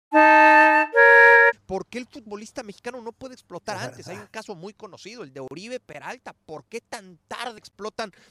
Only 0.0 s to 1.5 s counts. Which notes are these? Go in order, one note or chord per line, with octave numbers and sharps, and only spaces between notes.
D#4 A5
A#4 C#5